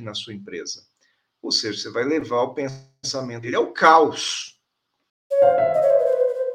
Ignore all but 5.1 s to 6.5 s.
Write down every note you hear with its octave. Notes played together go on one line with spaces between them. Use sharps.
C#5
C5 F5
E5
D#5
C#5
C5
B4
C5
B4
C5
B4
C5